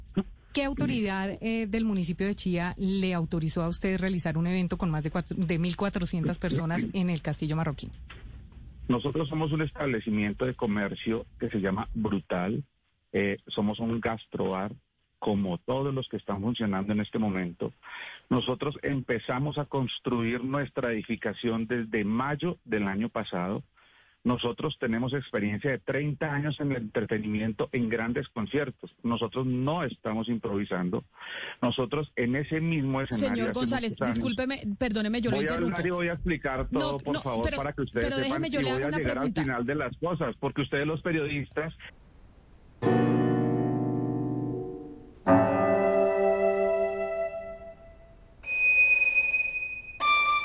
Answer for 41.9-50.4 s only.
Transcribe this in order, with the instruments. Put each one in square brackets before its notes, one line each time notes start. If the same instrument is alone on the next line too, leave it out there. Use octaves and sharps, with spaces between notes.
[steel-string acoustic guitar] B2 D3 D#3 F3 A#3 F#4
[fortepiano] F#2 A2 C#4 [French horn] G3 [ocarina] E5
[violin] D#7
D6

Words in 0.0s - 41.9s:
¿qué autoridad eh, del municipio de Chía le autorizó a usted realizar un evento con más de, de 1.400 personas en el Castillo Marroquín? Nosotros somos un establecimiento de comercio que se llama Brutal. Eh, somos un gastrobar como todos los que están funcionando en este momento, nosotros empezamos a construir nuestra edificación desde mayo del año pasado nosotros tenemos experiencia de 30 años en el entretenimiento en grandes conciertos. Nosotros no estamos improvisando. Nosotros en ese mismo escenario. Señor González, discúlpeme, perdóneme, yo voy lo interrumpo. A y voy a explicar todo, por favor, para que ustedes sepan que voy a llegar al final de las cosas, porque ustedes los periodistas